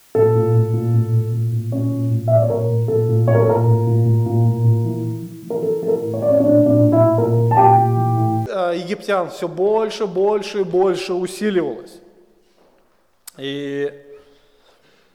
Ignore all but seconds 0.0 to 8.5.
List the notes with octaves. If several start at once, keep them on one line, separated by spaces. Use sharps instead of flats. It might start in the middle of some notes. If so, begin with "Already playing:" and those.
A#2 A4
A#2
A#2
A#2
A#2
A#2
A#2
A#2
A#2 C#4 C#5
A#2
A#2
E5
A#2 D5
C#5
A#2 A#4
A#2
A#2 A4
A#2
A#2 C#5
A#4
A4
A#2 A#4
A#2
A#2
A#2
A#2
A#2
A#2
E3
E3
E3
E3
A#4
E3 A4
E3 A4
A#4
A2
C#5
A2 D5
C#4 C#5
A#2 D4 D5
A#2
D4 D5
A#2
E4 E5
A#2
A#2 A#4
A#2
A5
A#2 G4 G5
A#2
E3
A2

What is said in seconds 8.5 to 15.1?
Э, египтян все больше, больше и больше усиливалось. И